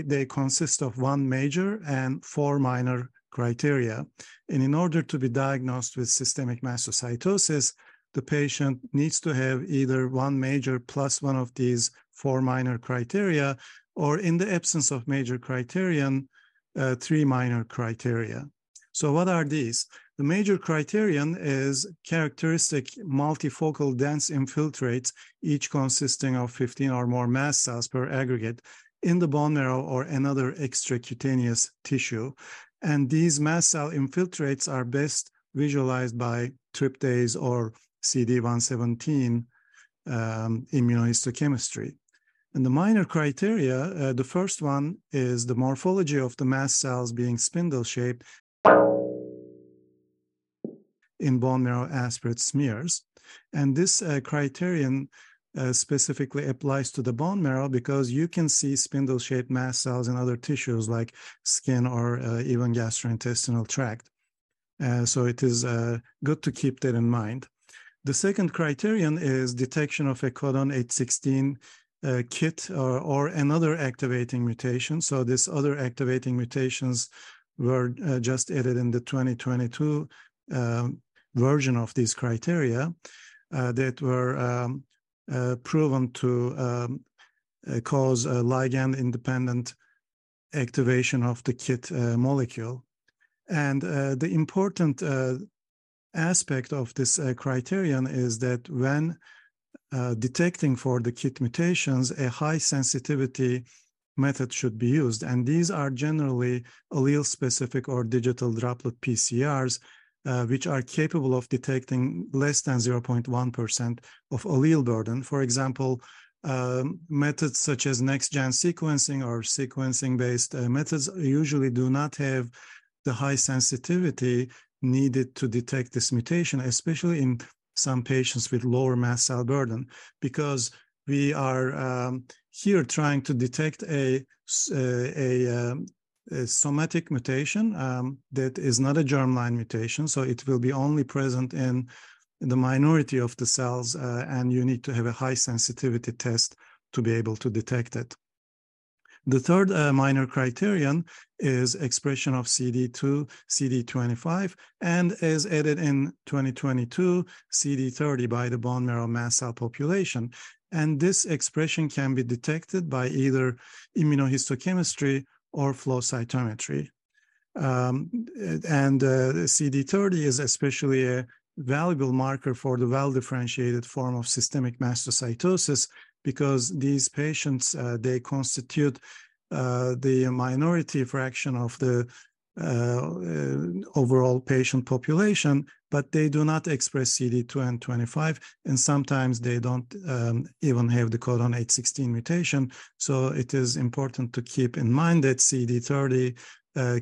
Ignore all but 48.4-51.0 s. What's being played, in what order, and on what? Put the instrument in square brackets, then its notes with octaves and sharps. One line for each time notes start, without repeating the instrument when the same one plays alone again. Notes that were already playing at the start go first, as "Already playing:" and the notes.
[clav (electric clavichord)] B1 F#2 G#3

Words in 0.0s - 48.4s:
they consist of one major and four minor criteria. And in order to be diagnosed with systemic mastocytosis, the patient needs to have either one major plus one of these four minor criteria, or in the absence of major criterion, uh, three minor criteria. So, what are these? The major criterion is characteristic multifocal dense infiltrates, each consisting of 15 or more mast cells per aggregate in the bone marrow or another extracutaneous tissue. And these mast cell infiltrates are best visualized by tryptase or CD117 um, immunohistochemistry. And the minor criteria, uh, the first one is the morphology of the mast cells being spindle shaped